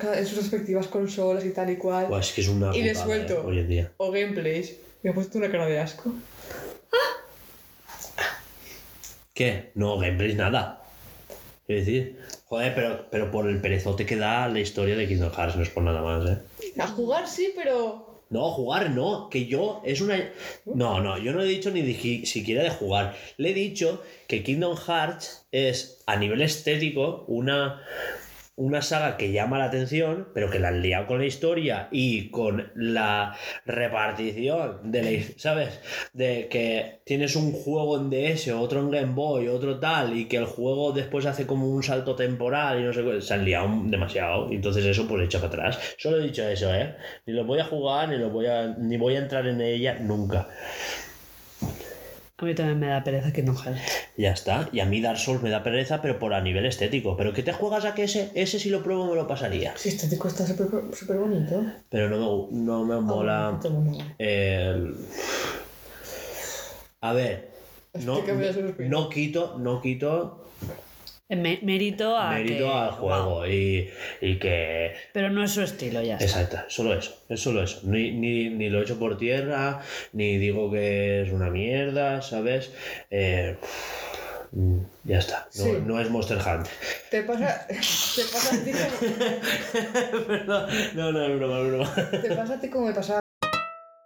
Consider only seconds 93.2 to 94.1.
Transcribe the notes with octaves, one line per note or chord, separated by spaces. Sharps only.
D#5
E5